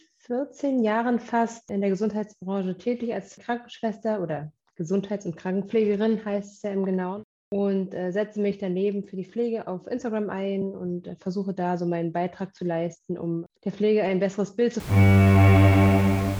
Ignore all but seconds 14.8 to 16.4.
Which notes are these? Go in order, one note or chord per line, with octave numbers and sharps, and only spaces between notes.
G2